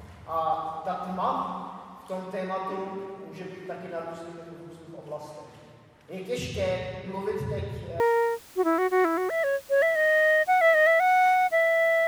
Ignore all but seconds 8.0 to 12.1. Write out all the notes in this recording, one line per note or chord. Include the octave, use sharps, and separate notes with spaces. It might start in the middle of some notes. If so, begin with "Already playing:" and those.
Already playing: A#4
F#4
E4
F#4
F#4
E4
F#4
E5
C#5
C#5
E5
D#5
F#5
E5
D#5
E5
F#5
E5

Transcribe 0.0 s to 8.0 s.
A ta tma v tom tématu může být taky na různých, různých oblastech. Je těžké mluvit teď